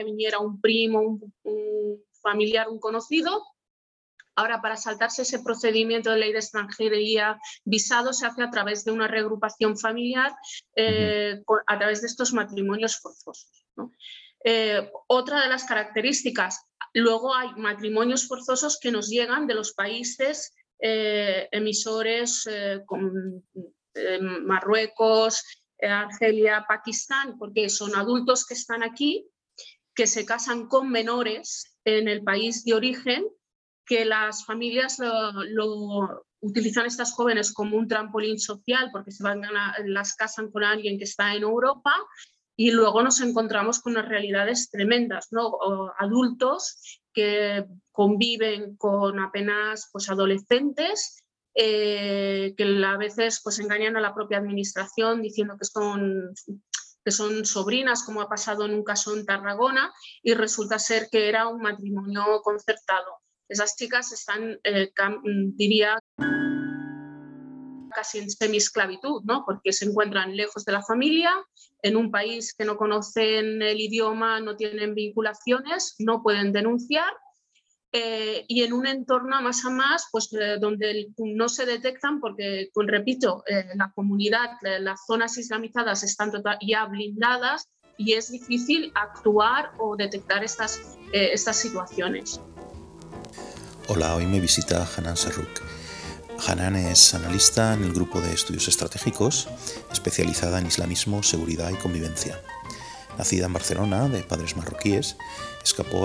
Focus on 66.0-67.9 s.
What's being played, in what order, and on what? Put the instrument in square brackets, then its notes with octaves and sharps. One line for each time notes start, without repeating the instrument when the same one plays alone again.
[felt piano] C2 D3 F#6 G#6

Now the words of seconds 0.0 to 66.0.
viniera un primo, un, familiar, un conocido. Ahora, para saltarse ese procedimiento de ley de extranjería visado, se hace a través de una reagrupación familiar, eh, a través de estos matrimonios forzosos. Eh, otra de las características, luego hay matrimonios forzosos que nos llegan de los países eh, emisores eh, con eh, Marruecos, Argelia, Pakistán, porque son adultos que están aquí, que se casan con menores en el país de origen, que las familias utilizan estas jóvenes como un trampolín social porque se van las casan con alguien que está en Europa y luego nos encontramos con unas realidades tremendas, ¿no? adultos que conviven con apenas pues, adolescentes eh, que a veces pues, engañan a la propia administración diciendo que son, que son sobrinas, como ha pasado en un caso en Tarragona, y resulta ser que era un matrimonio concertado. Esas chicas están, eh, diría,